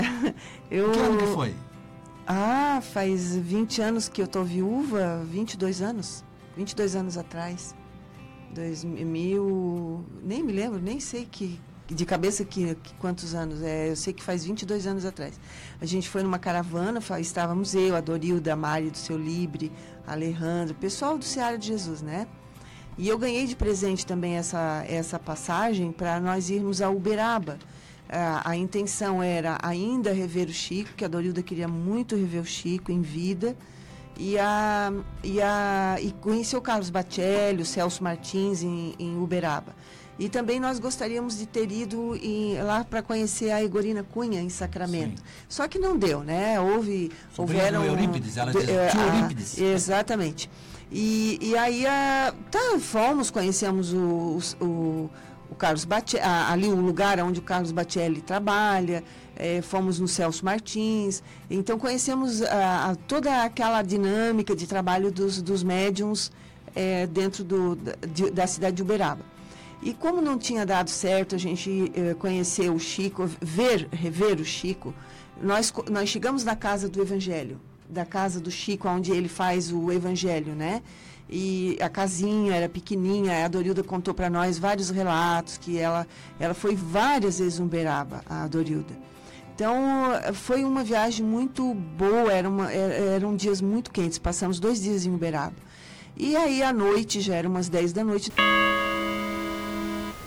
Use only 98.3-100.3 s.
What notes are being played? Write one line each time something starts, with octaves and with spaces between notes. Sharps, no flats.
G#3 E4 C#5 D#6 C7 F#7